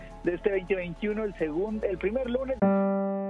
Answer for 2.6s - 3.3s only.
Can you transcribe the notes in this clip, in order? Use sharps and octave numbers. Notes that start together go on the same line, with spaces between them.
G3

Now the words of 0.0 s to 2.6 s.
de este 2021, el segundo, el primer lunes